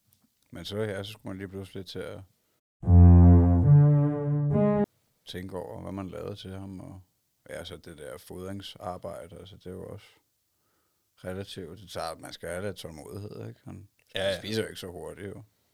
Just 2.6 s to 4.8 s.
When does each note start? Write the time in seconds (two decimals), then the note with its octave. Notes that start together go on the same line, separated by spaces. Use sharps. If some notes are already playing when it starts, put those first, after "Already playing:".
2.83 F2
3.65 D3
4.51 G#3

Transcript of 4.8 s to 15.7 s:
tænke over, hvad man lavede til ham. Og ja, så det der fodringsarbejde, altså det er jo også relativt. Det tager, man skal have lidt tålmodighed, ikke? Han Ja, ja. spiser jo ikke så hurtigt, jo. Det